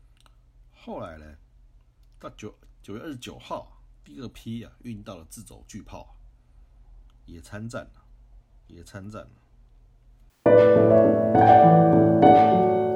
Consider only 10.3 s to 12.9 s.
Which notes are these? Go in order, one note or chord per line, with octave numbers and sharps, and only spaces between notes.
A2 B4 D5
A2
C#5 E5
A2
A2 F#5
G5
D5 F#5
E3
A2
A3 D5 F#5
F#3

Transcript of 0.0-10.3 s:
后来呢，到九九月二十九号，第二批啊运到了自走巨炮，也参战了，也参战了。